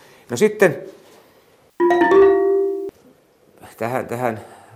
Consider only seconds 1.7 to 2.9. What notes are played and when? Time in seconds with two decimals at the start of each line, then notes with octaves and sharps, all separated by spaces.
1.80 F4
1.90 F5
2.01 E4
2.11 G4
2.22 F5